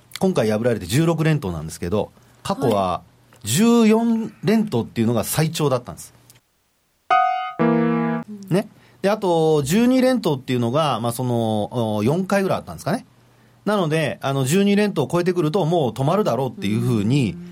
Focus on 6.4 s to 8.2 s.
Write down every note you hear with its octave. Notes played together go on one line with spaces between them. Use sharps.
F5 F#5 D#6
E3 A#3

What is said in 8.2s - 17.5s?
ね。で、あと、12連投っていうのが、まあ、その、4回ぐらいあったんですかね。なので、あの、12連投を超えてくると、もう止まるだろうっていうふうに、